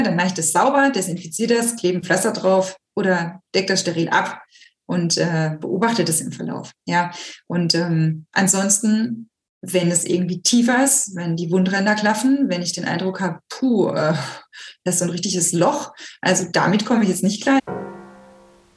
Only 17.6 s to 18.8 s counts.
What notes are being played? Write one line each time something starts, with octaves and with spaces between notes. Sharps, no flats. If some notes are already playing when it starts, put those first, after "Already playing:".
C2 F3 G3 A#4 F#5